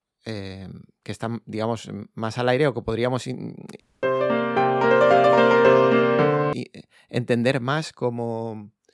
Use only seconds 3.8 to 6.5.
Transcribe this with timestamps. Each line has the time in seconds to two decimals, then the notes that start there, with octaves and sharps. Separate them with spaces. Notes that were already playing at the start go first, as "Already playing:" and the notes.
4.03 C3 C5
4.21 D5
4.30 A#3
4.56 C3 G5
4.81 A#3 A#4
4.91 C5
5.01 D5
5.11 C3 F5
5.24 D5
5.33 A#4
5.37 A#3 C5
5.51 A#4
5.65 C3 C5
5.92 A#3
6.19 D3